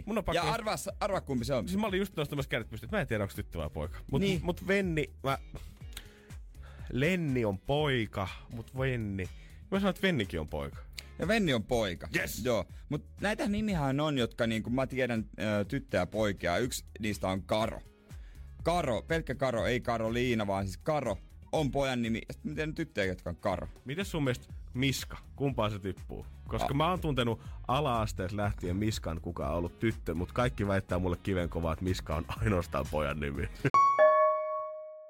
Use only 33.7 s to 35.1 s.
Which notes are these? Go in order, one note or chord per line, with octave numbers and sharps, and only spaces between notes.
C#6
D#5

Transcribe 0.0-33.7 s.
mun on pakko- Ja arvaa, arvaa kumpi se on. Siis mä olin just nostamassa kädet pystyyn, että mä en tiedä, onko tyttö vai poika. Mut, Niin. mut Venni, mä... Lenni on poika, mut Venni... Mä sanoin, että Vennikin on poika. Ja Venni on poika. Yes. Joo. Mutta näitä nimihän on, jotka niinku, mä tiedän ö, tyttöjä ja poikia. Yksi niistä on Karo. Karo, pelkkä Karo, ei Karoliina, vaan siis Karo on pojan nimi. Ja sitten mä tiedän tyttöjä, jotka on Karo. Miten sun mielestä Miska, kumpaan se tippuu? Koska mä oon tuntenut ala-asteesta lähtien Miskan, kuka on ollut tyttö, mutta kaikki väittää mulle kivenkovaa, että Miska on ainoastaan pojan nimi.